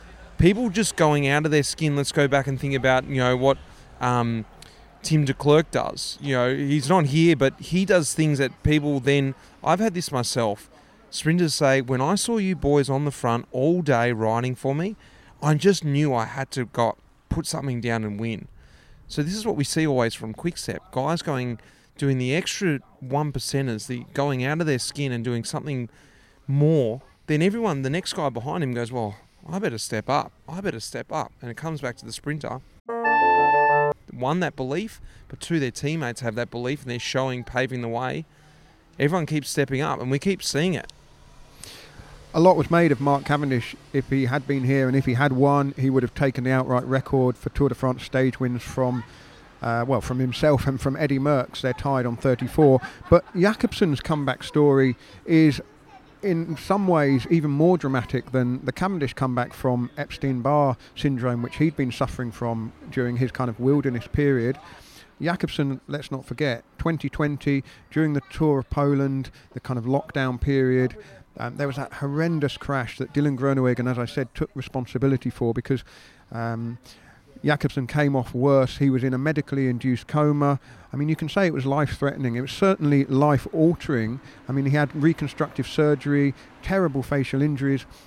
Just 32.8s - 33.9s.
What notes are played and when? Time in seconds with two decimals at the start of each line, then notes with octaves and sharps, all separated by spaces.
32.89 A#3
33.05 D3 A5
33.20 F2
33.37 D3
33.53 D3
33.69 D3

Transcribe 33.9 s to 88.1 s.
one, that belief, but two, their teammates have that belief and they're showing, paving the way. Everyone keeps stepping up, and we keep seeing it. A lot was made of Mark Cavendish. If he had been here and if he had won, he would have taken the outright record for Tour de France stage wins from, uh, well, from himself and from Eddie Merckx. They're tied on 34. But Jakobsen's comeback story is in some ways even more dramatic than the Cavendish comeback from Epstein Barr syndrome, which he'd been suffering from during his kind of wilderness period. Jakobsen, let's not forget, 2020, during the Tour of Poland, the kind of lockdown period, um, there was that horrendous crash that Dylan Groenewegen, as I said, took responsibility for because um, Jakobsen came off worse. He was in a medically induced coma. I mean, you can say it was life threatening. It was certainly life altering. I mean, he had reconstructive surgery, terrible facial injuries,